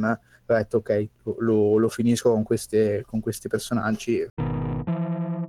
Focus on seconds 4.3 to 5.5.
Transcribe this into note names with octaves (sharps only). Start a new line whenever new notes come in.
G#1 B2 D#3
E3 F3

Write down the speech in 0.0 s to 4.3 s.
Ho detto: Ok, lo, lo finisco con, queste, con questi personaggi.